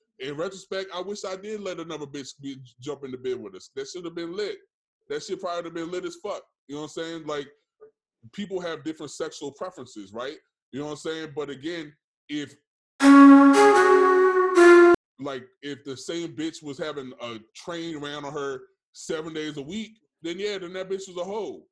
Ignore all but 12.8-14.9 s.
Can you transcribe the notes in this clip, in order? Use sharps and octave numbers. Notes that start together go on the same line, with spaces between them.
C#4
G#4
F#4
F4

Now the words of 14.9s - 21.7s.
like if the same bitch was having a train around on her seven days a week, then yeah, then that bitch was a hoe.